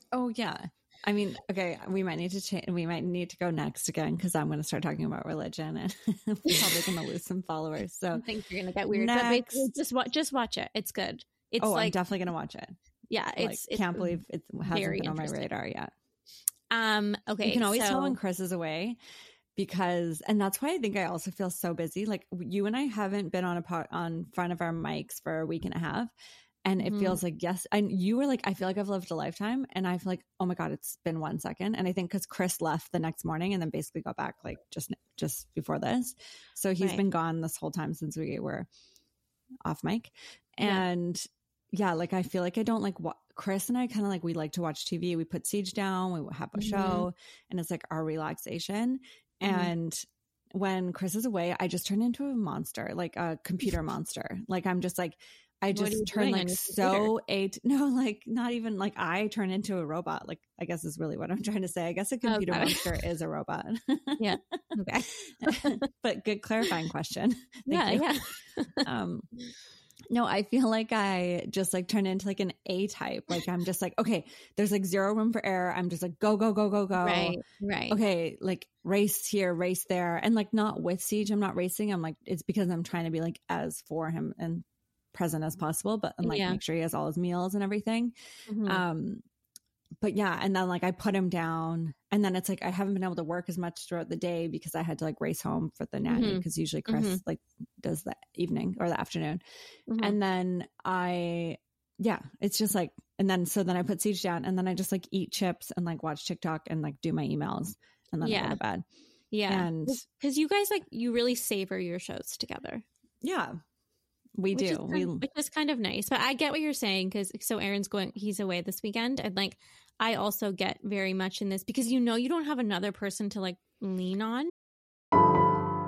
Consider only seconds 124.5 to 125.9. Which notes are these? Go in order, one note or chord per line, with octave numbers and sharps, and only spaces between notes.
G2 D3 F3 B5
B5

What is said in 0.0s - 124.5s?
Oh yeah. I mean, okay, we might need to change. We might need to go next again because I'm going to start talking about religion, and we're probably going to lose some followers. So I think you're going to get weird. Next. But just watch, just watch it. It's good. It's oh, like, I'm definitely going to watch it. Yeah, it's. Like, it's can't believe it hasn't been on my radar yet. Um. Okay. You can always so, tell when Chris is away because, and that's why I think I also feel so busy. Like you and I haven't been on a pot on front of our mics for a week and a half and it mm-hmm. feels like yes and you were like i feel like i've lived a lifetime and i feel like oh my god it's been one second and i think because chris left the next morning and then basically got back like just just before this so he's right. been gone this whole time since we were off mic and yeah, yeah like i feel like i don't like what chris and i kind of like we like to watch tv we put siege down we have a mm-hmm. show and it's like our relaxation mm-hmm. and when Chris is away, I just turn into a monster, like a computer monster. Like I'm just like I just turn like so eight. No, like not even like I turn into a robot. Like I guess is really what I'm trying to say. I guess a computer monster is a robot. yeah. Okay. but good clarifying question. yeah. You. Yeah. um, no, I feel like I just like turn into like an A type. Like I'm just like, okay, there's like zero room for error. I'm just like, go, go, go, go, go. Right. Right. Okay. Like race here, race there. And like not with Siege. I'm not racing. I'm like, it's because I'm trying to be like as for him and present as possible, but and like yeah. make sure he has all his meals and everything. Mm-hmm. Um, but yeah, and then like I put him down, and then it's like I haven't been able to work as much throughout the day because I had to like race home for the nanny because mm-hmm. usually Chris mm-hmm. like does the evening or the afternoon, mm-hmm. and then I yeah, it's just like and then so then I put Siege down, and then I just like eat chips and like watch TikTok and like do my emails, and then yeah. I go to bed. Yeah, and because you guys like you really savor your shows together. Yeah, we which do. Is, we which is kind of nice. But I get what you're saying because so Aaron's going he's away this weekend and like I also get very much in this because you know you don't have another person to like lean on.